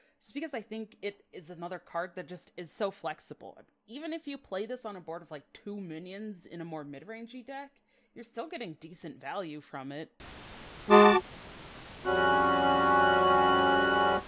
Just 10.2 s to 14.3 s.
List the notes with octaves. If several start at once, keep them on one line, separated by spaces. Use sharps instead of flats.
G#3 F#4 A5 D6
F2 G3 C#4 F#4 F#6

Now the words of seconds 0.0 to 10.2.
Just because I think it is another card that just is so flexible. Even if you play this on a board of like two minions in a more mid rangey deck, you're still getting decent value from it.